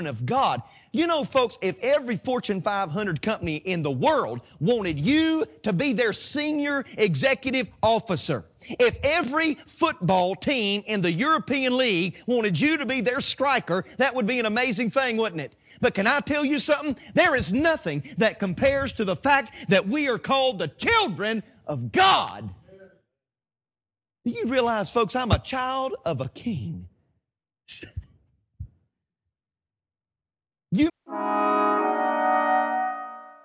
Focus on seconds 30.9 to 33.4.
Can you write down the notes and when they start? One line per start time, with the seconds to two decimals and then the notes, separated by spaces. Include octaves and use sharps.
31.10 G#3 C#4 D#4 E4 F#4 D#6
31.78 A#3 D4 D#5 F#5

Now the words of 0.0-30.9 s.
of God. You know, folks, if every Fortune 500 company in the world wanted you to be their senior executive officer, if every football team in the European League wanted you to be their striker, that would be an amazing thing, wouldn't it? But can I tell you something? There is nothing that compares to the fact that we are called the children of God. Do you realize, folks, I'm a child of a king? you